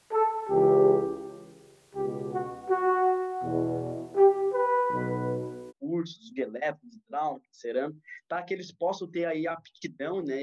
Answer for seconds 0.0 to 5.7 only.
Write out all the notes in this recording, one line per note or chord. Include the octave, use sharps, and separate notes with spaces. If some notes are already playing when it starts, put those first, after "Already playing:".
A4
C#2 C#3 E3 G4
C#2 B2 G4
F#4
F#4
E2 B2
G4
B4
B1 B2